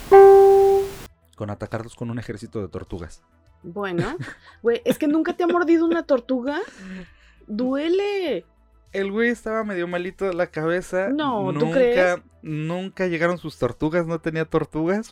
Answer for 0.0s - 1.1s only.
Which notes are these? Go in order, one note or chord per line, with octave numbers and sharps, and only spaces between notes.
G4 G5